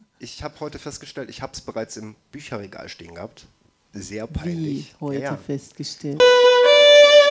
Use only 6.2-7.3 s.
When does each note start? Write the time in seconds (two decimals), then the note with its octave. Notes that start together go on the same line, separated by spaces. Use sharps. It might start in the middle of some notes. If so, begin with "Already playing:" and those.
Already playing: B4
6.65 D5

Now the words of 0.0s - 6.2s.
Ich habe heute festgestellt, ich habe es bereits im Bücherregal stehen gehabt. Sehr peinlich. Wie heute ja, ja. festgestellt?